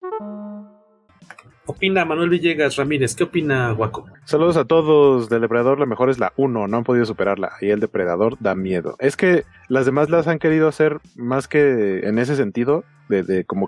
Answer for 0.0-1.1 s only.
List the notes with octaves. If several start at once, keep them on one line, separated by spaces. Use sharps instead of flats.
F#4
A4
G#3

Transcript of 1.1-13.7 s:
opina Manuel Villegas Ramírez? ¿Qué opina Guaco? Saludos a todos. Del Depredador, la mejor es la 1. No han podido superarla. Y el Depredador da miedo. Es que las demás las han querido hacer más que en ese sentido, de, como